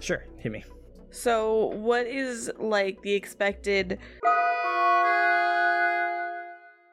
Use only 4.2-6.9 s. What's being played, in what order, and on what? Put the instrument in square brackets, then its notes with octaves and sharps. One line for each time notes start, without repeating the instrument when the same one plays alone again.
[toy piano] A4 F5 D#6 [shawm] B4
[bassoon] F4 [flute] C#6
[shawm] G#4 [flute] F#6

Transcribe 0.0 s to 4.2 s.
Sure, hit me. So, what is like the expected?